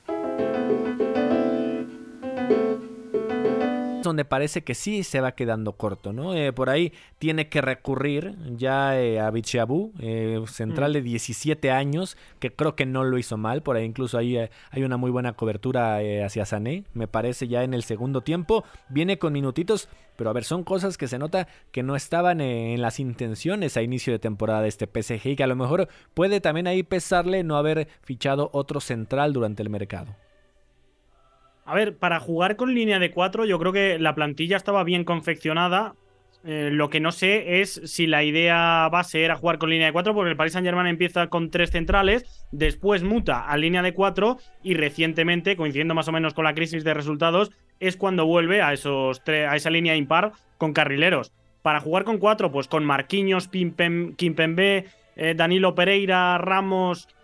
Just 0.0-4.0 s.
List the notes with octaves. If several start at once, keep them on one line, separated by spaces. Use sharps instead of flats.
E4 G#4
C4 E4
A3 C4
B3
A3
B3
A3 C4
B3 D4
C4 E4
C4
B3
A3 C4
A3
B3
A3 C4
B3 D4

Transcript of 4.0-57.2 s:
donde parece que sí se va quedando corto, ¿no? Eh, por ahí tiene que recurrir ya eh, a Bichabu, eh, central mm. de 17 años, que creo que no lo hizo mal, por ahí incluso ahí hay una muy buena cobertura hacia Sané, me parece ya en el segundo tiempo, viene con minutitos, pero a ver, son cosas que se nota que no estaban en las intenciones a inicio de temporada de este PSG y que a lo mejor puede también ahí pesarle no haber fichado otro central durante el mercado. A ver, para jugar con línea de 4 yo creo que la plantilla estaba bien confeccionada. Eh, lo que no sé es si la idea base era jugar con línea de 4, porque el Paris Saint Germain empieza con tres centrales, después muta a línea de 4 y recientemente, coincidiendo más o menos con la crisis de resultados, es cuando vuelve a, esos a esa línea impar con carrileros. Para jugar con 4, pues con Marquinhos, Kimpembe, eh, Danilo Pereira, Ramos,